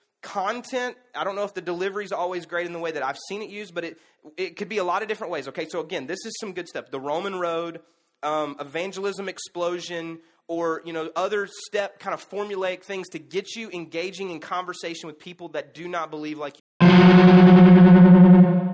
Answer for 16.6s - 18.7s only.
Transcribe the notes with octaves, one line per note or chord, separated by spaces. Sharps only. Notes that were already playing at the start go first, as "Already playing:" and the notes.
F3 F#3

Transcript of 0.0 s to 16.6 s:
content. I don't know if the delivery is always great in the way that I've seen it used, but it it could be a lot of different ways. Okay, so again, this is some good stuff. The Roman Road, um, evangelism explosion, or you know other step kind of formulaic things to get you engaging in conversation with people that do not believe like